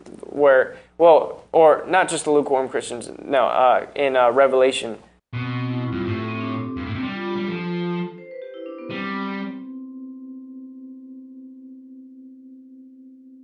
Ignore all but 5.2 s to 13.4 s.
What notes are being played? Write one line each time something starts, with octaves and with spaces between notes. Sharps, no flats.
B2 C4
C4
E4
G2 F4
A2 G4
A4
C4
D4
G2
A2
C3
G3
F4
G4
G3
F3 A4
C5
B4
G4
E4
D4
B3
G3 C4